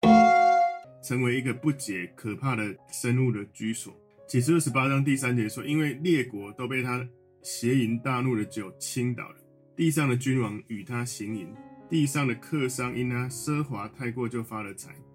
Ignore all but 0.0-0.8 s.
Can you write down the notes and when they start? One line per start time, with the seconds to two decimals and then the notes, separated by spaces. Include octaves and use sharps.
0.03 D2 F#4 F5